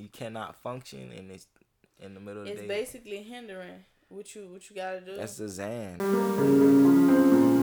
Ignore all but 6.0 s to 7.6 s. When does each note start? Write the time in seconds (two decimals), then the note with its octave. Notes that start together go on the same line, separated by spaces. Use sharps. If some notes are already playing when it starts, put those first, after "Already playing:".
Already playing: G3
6.13 A#3
6.38 C#3
6.61 C#3
6.85 F3
7.08 C4
7.32 A#2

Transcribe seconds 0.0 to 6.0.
you cannot function and it's in the middle of It's the day, basically hindering what you what you gotta do. that's the Zan.